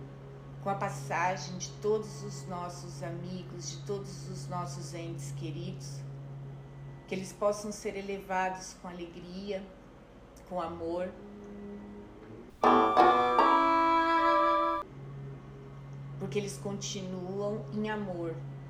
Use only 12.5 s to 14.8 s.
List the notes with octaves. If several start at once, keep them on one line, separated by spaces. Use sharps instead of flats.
A2 B3 G4 D6
B2 F4 F#4 F#5
C#4 E4 A#5
D5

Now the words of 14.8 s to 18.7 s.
porque eles continuam em amor